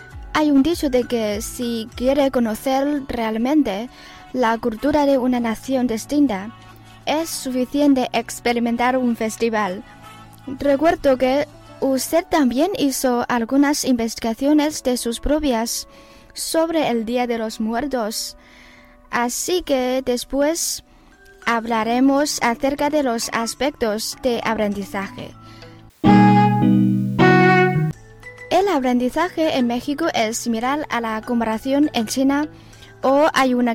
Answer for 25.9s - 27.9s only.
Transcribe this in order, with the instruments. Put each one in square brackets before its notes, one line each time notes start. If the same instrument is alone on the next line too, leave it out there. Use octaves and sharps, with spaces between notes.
[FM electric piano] B2 G3 A#3 D#4 [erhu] G#4
[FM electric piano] B2 G3 B3 D#4
[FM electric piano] C#3 F#3 B3 E4 [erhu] F#4
[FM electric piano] D#3